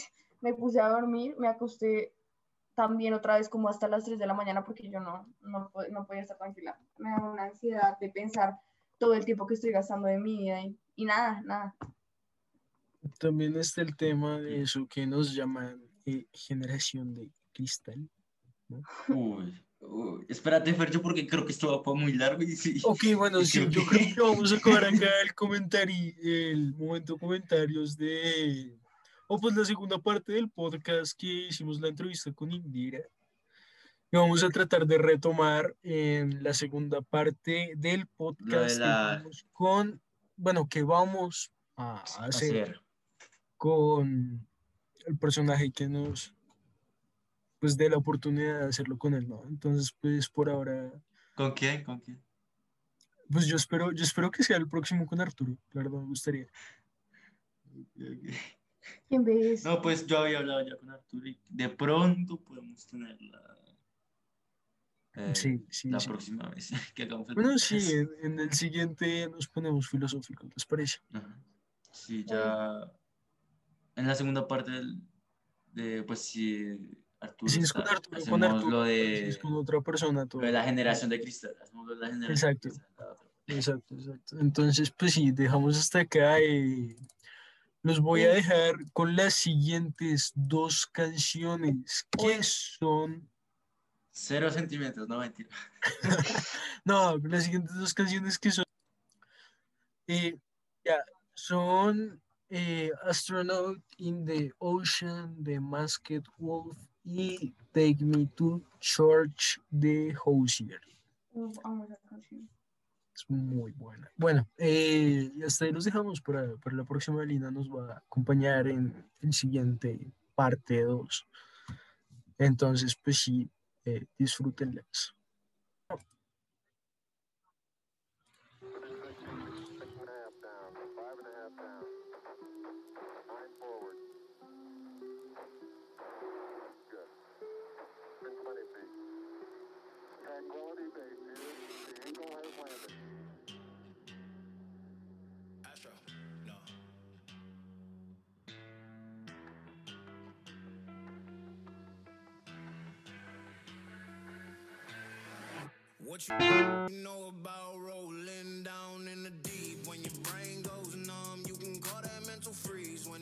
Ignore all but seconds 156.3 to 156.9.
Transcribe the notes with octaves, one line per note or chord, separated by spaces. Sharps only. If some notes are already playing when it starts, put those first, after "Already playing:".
Already playing: A2
F4
F#3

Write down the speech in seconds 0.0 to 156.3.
me puse a dormir, me acosté también otra vez como hasta las 3 de la mañana porque yo no, no, no podía estar tranquila. Me da una ansiedad de pensar todo el tiempo que estoy gastando de mi vida y, y nada, nada también está el tema de eso que nos llaman eh, generación de cristal. Uy, espérate, Fercho, porque creo que esto va para muy largo. Y sí, ok, bueno, sí, yo creo que vamos a acabar acá el comentario, el momento comentarios de, o pues la segunda parte del podcast que hicimos la entrevista con Indira. Y vamos a tratar de retomar en la segunda parte del podcast con, bueno, que vamos a hacer con el personaje que nos pues dé la oportunidad de hacerlo con él, ¿no? Entonces, pues por ahora. ¿Con quién? ¿Con quién? Pues yo espero, yo espero que sea el próximo con Arturo, la verdad me gustaría. ¿Quién ves? No, pues yo había hablado ya con Arturo y de pronto podemos tener la, eh, sí, sí, la próxima vez que hagamos el Bueno, sí, en, el siguiente nos ponemos filosóficos, ¿les parece? Sí, ya en la segunda parte de, pues si Arturo, si es con Arturo, con Arturo lo de, si es con otra persona. Todo. Lo de la generación de cristal. exacto. exacto, exacto. Entonces, pues sí, dejamos hasta acá. y los voy a dejar con las siguientes dos canciones que son... Cero sentimientos, no mentira. no, las siguientes dos canciones que son... Eh, ya, son eh, Astronaut in the Ocean de Masked Wolf y Take Me to Church de Hosier. Es muy buena. Bueno, eh, hasta ahí los dejamos para, la próxima. Lina nos va a acompañar en el siguiente parte 2. Entonces, pues sí, eh, disfrútenlas. What